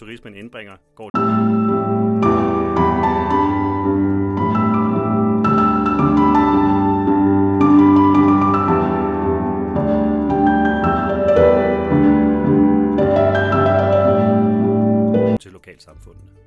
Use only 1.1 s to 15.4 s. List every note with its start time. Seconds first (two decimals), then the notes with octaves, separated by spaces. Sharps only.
1.14 A2 G3 E6
1.68 A2 G3
2.22 E2 E3 G3 D6
2.76 E2 E3 G3 B5
3.03 A5
3.30 G2 G3 B5
3.84 G2 G3
4.37 A2 E3 G3 B5
4.55 E6
4.74 D6
4.91 A2 E3 G3
5.44 D2 D3 G3 E6
5.58 E6
5.86 E6
5.99 D2 D3 G3 D6
6.17 B5
6.35 A5
6.53 G2 G3
7.07 G2 G3
7.60 G2 D3 G3 D6
7.79 B5
7.96 B5
8.13 G2 D3 G3 D6
8.28 D6
8.42 D6
8.54 E6
8.67 E2 E3 G3 A5
9.22 E2 E3 G3
9.75 D2 D3 G3 D5
10.29 D2 D3 G3 G5
10.47 G6
10.65 G6
10.82 E2 E3 G3 E6
11.09 D5
11.28 D5
11.36 E2 E3 G3 B4
11.90 D2 D3 G3
12.44 D2 D3 G3
12.98 G2 D3 G3 D5
13.16 E5
13.35 G6
13.52 G2 D3 G3 E6
13.66 E5
13.79 D5
13.92 D5
14.05 A2 G3
14.60 A2 G3
15.13 A2 G3 B4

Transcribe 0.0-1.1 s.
turismen indbringer, går